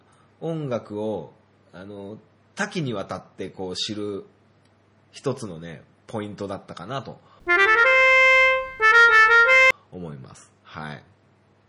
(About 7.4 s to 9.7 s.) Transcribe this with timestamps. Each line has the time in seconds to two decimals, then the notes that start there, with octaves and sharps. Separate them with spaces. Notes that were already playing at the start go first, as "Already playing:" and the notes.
7.48 F4
7.57 G4
7.67 A4
7.76 A#4
7.85 C5
8.81 A4
8.93 A#4
9.11 A4
9.29 A#4
9.47 C5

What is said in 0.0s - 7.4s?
音楽を、あの、多岐にわたってこう知る一つのね、ポイントだったかなと